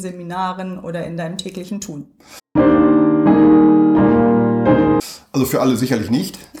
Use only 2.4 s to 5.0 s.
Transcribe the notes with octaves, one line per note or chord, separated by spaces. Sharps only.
D#3 A#3 D4 G4 C5
D#3 G3 A#3 D#4 G#4
A#2 G3 A#3 F4
D#3 G#3 D#4 G#4 C5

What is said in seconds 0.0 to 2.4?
Seminaren oder in deinem täglichen Tun.